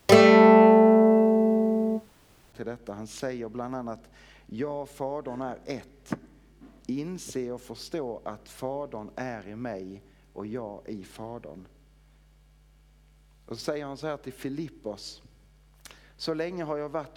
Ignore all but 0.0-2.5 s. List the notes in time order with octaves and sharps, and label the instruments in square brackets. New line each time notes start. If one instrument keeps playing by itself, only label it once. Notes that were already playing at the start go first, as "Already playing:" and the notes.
[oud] G3 A3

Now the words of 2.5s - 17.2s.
till detta. Han säger bland annat jag Fadern är ett. Inse och förstå att Fadern är i mig och jag i Fadern. Och så säger han så här till Filippos. Så länge har jag varit